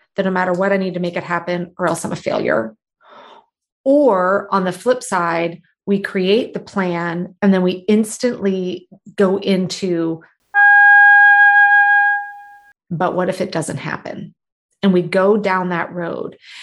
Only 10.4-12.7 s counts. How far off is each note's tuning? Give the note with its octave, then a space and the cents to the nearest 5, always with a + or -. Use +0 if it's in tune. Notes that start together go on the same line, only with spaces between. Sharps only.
G#5 -30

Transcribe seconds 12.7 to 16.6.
but what if it doesn't happen? And we go down that road.